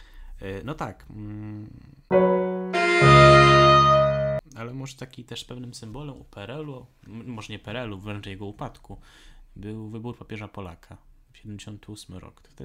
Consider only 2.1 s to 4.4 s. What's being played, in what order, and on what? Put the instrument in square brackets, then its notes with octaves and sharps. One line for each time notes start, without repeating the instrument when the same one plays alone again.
[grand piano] F#3 B4 C#5
[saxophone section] G#3 A#3 F4
[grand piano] C#2 B4 [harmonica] D#5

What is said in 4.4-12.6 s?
ale może taki też pewnym symbolem u PRL-u, może nie PRL-u, wręcz jego upadku, był wybór papieża Polaka. 78 rok.